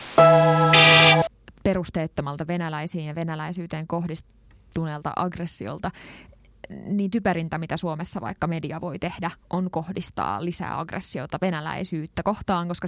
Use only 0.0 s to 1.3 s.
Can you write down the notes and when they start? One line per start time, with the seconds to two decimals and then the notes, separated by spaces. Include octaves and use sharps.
0.18 D#3 B4 E5 G#5
0.74 G4 G#4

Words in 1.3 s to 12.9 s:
perusteettomalta venäläisiin ja venäläisyyteen kohdistuneelta aggressiolta, niin typerintä, mitä Suomessa vaikka media voi tehdä, on kohdistaa lisää aggressiota venäläisyyttä kohtaan, koska